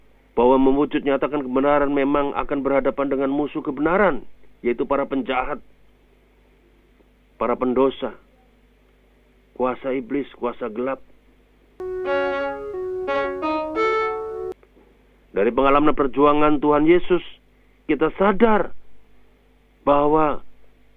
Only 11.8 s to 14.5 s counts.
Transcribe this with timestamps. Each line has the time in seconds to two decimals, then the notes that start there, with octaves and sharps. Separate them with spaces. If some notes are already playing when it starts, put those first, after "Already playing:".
Already playing: F#4
12.06 C#4
12.40 G#4
12.74 F#4
13.08 C#4 G#4
13.24 F#4
13.42 D#4 E4
13.58 D#4
13.75 E4 A4
13.84 F#4
13.93 G#4
14.02 F#4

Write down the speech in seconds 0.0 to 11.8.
bahwa mewujud nyatakan kebenaran memang akan berhadapan dengan musuh kebenaran, yaitu para penjahat, para pendosa, kuasa iblis, kuasa gelap.